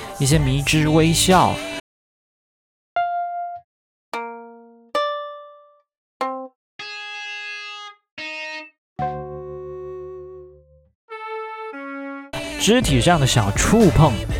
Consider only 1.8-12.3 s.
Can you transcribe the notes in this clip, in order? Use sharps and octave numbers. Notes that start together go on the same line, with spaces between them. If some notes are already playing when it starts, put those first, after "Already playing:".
F5
A#3
D5
C4
G#4 E7
D#4 E7
D2 F#4 C5 F#5
A4
C#4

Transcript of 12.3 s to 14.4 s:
肢体上的小触碰、